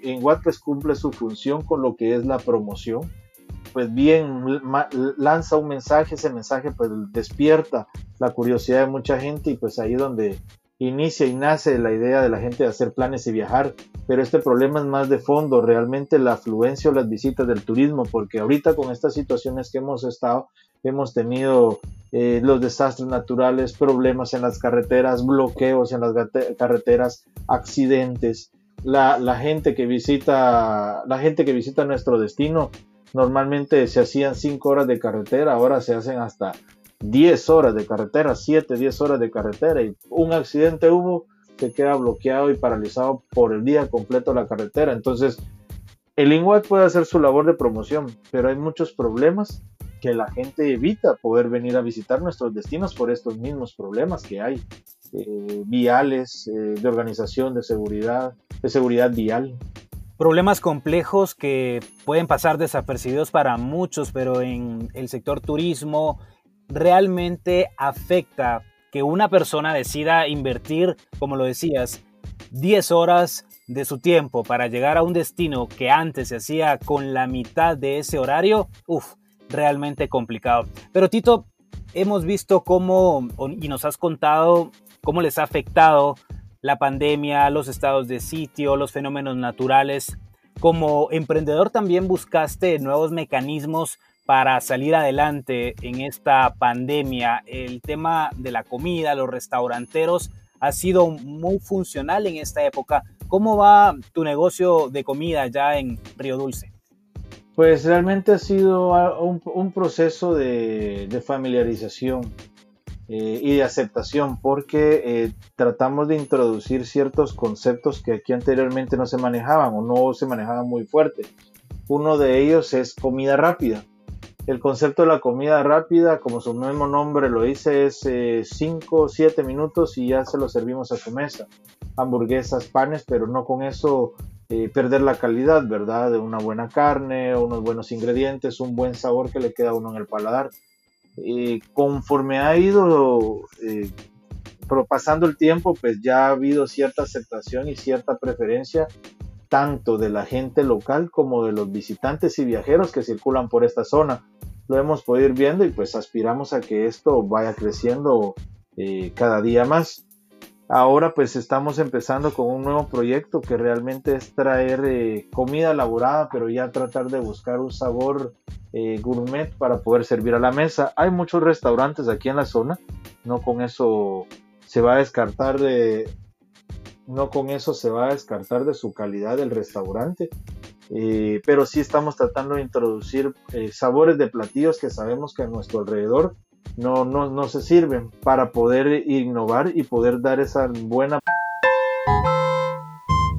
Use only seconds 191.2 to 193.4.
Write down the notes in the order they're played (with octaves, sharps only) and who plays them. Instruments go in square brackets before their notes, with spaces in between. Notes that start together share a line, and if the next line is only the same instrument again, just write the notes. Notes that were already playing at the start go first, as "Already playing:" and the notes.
[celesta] F5 A5 G6
[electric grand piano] C5 A6 [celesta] A5 B5 E7
[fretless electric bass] D2 G2 C3 [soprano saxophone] G#4 [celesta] F#5 [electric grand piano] B5
[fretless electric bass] D#3 [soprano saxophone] C5 [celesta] A5 E6
[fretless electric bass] D2 G2 D#3 [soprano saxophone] C6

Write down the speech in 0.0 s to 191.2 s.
en WordPress cumple su función con lo que es la promoción. Pues bien, lanza un mensaje, ese mensaje pues despierta la curiosidad de mucha gente y pues ahí donde inicia y nace la idea de la gente de hacer planes y viajar. Pero este problema es más de fondo, realmente la afluencia o las visitas del turismo, porque ahorita con estas situaciones que hemos estado, hemos tenido eh, los desastres naturales, problemas en las carreteras, bloqueos en las carreteras, accidentes. La, gente que visita, la gente que visita nuestro destino, normalmente se hacían 5 horas de carretera, ahora se hacen hasta 10 horas de carretera, 7, 10 horas de carretera y un accidente hubo, se queda bloqueado y paralizado por el día completo la carretera. Entonces, el INWAT puede hacer su labor de promoción, pero hay muchos problemas que la gente evita poder venir a visitar nuestros destinos por estos mismos problemas que hay, eh, viales, eh, de organización, de seguridad, de seguridad vial. Problemas complejos que pueden pasar desapercibidos para muchos, pero en el sector turismo realmente afecta que una persona decida invertir, como lo decías, 10 horas de su tiempo para llegar a un destino que antes se hacía con la mitad de ese horario, uff, realmente complicado. Pero Tito, hemos visto cómo, y nos has contado cómo les ha afectado la pandemia, los estados de sitio, los fenómenos naturales. Como emprendedor también buscaste nuevos mecanismos para salir adelante en esta pandemia. El tema de la comida, los restauranteros, ha sido muy funcional en esta época. ¿Cómo va tu negocio de comida ya en Río Dulce? Pues realmente ha sido un, proceso de, familiarización eh, y de aceptación porque eh, tratamos de introducir ciertos conceptos que aquí anteriormente no se manejaban o no se manejaban muy fuerte. Uno de ellos es comida rápida. El concepto de la comida rápida, como su mismo nombre lo dice, es 5 o 7 minutos y ya se lo servimos a su mesa. Hamburguesas, panes, pero no con eso eh, perder la calidad, ¿verdad? De una buena carne, unos buenos ingredientes, un buen sabor que le queda a uno en el paladar. Y conforme ha ido eh, pasando el tiempo, pues ya ha habido cierta aceptación y cierta preferencia tanto de la gente local como de los visitantes y viajeros que circulan por esta zona. Lo hemos podido ir viendo y pues aspiramos a que esto vaya creciendo eh, cada día más. Ahora pues estamos empezando con un nuevo proyecto que realmente es traer eh, comida elaborada, pero ya tratar de buscar un sabor eh, gourmet para poder servir a la mesa. Hay muchos restaurantes aquí en la zona, no con eso se va a descartar de no con eso se va a descartar de su calidad del restaurante, eh, pero sí estamos tratando de introducir sabores de platillos que sabemos que a nuestro alrededor no, no, se sirven para poder innovar y poder dar esa buena